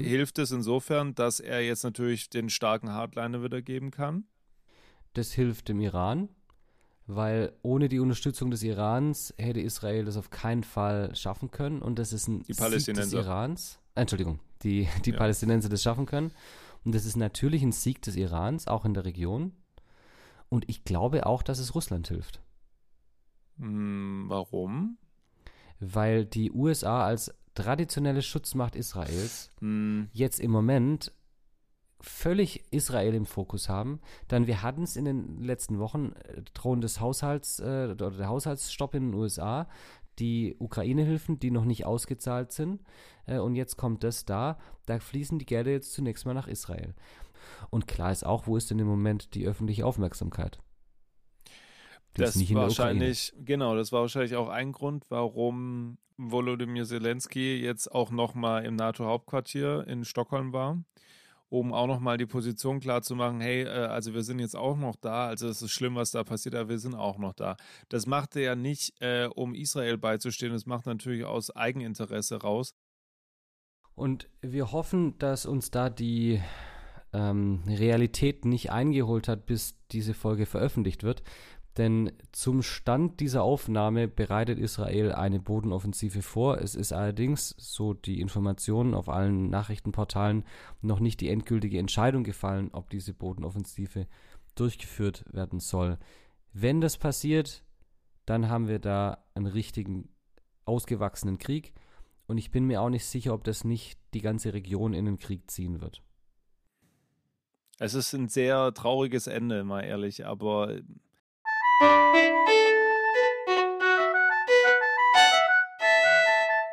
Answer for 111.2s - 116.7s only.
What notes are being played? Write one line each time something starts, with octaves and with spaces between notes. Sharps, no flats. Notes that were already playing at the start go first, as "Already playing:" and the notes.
A5
B5
D4
E4
B5
A4 A5
B4
F#4
F#4 F#5
E5
F#5
A5
B4
F#5
A5
B5
F#5 A5
E5
F#5
E5 A5
F#5
A5
A5